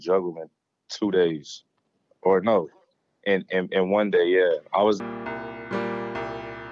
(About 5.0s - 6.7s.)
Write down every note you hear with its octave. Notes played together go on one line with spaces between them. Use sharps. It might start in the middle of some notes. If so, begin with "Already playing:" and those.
Already playing: C2 A#2 G3 A#3
C2
A#2 G3 A#3
C2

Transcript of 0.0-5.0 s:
juggle in two days, or no, in, in one day. Yeah, I was